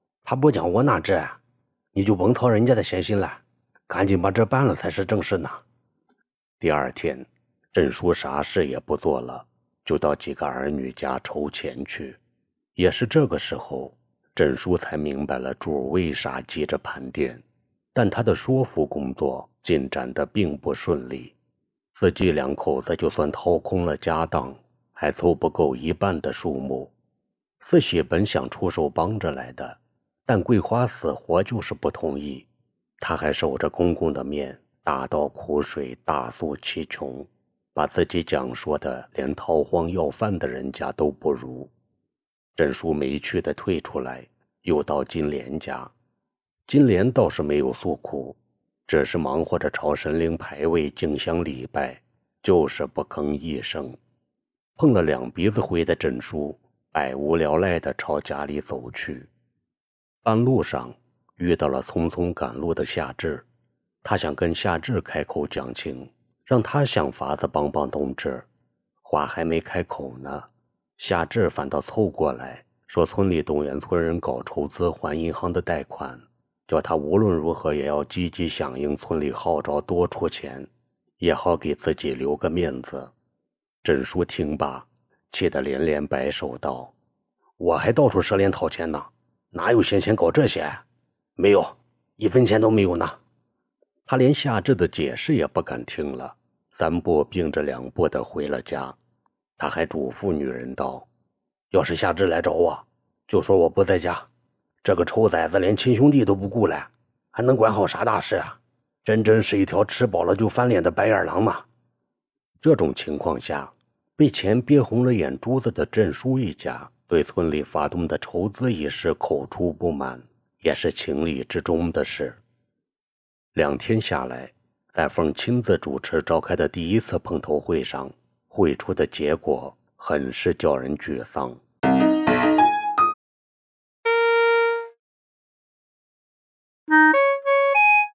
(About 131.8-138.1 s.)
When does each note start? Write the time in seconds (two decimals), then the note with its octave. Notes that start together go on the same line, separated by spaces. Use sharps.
131.83 C2
132.00 D#4
132.27 B1
132.43 D#4
132.58 G#5
132.98 D#6
134.06 A#4
136.91 D#4
137.13 C#5
137.45 C#5
137.75 G#5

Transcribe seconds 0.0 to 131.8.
：“他不讲我哪知？你就甭操人家的闲心了，赶紧把这办了才是正事呢。”第二天，郑叔啥事也不做了，就到几个儿女家筹钱去。也是这个时候，郑叔才明白了柱为啥急着盘店，但他的说服工作进展的并不顺利。四季两口子就算掏空了家当，还凑不够一半的数目。四喜本想出手帮着来的，但桂花死活就是不同意。他还守着公公的面，大倒苦水，大诉其穷，把自己讲说的连逃荒要饭的人家都不如。郑叔没趣的退出来，又到金莲家。金莲倒是没有诉苦，只是忙活着朝神灵牌位敬香礼拜，就是不吭一声。碰了两鼻子灰的郑叔，百无聊赖的朝家里走去。半路上遇到了匆匆赶路的夏至，他想跟夏至开口讲情，让他想法子帮帮冬至。话还没开口呢。夏至反倒凑过来说：“村里动员村人搞筹资还银行的贷款，叫他无论如何也要积极响应村里号召，多出钱，也好给自己留个面子。”郑叔听罢，气得连连摆手道：“我还到处设脸讨钱呢，哪有闲钱搞这些？没有，一分钱都没有呢。”他连夏至的解释也不敢听了，三步并着两步的回了家。他还嘱咐女人道：“要是夏至来找我，就说我不在家。这个臭崽子连亲兄弟都不顾了，还能管好啥大事啊？真真是一条吃饱了就翻脸的白眼狼嘛！”这种情况下，被钱憋红了眼珠子的郑叔一家对村里发动的筹资仪式口出不满，也是情理之中的事。两天下来，在凤亲自主持召开的第一次碰头会上。会出的结果很是叫人沮丧，